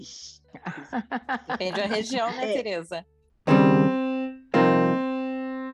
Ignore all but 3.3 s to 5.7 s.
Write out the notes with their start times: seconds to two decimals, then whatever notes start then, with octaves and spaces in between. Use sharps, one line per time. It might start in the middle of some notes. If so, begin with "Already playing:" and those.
3.47 D#2 C#3 G3 C4
4.54 C2 C3 F3 A#3 C4 D#4